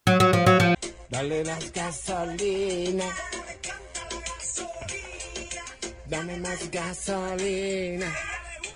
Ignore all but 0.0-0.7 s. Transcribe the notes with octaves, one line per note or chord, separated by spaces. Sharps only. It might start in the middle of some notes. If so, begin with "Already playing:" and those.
F#3
F#3
F3
F#3
F3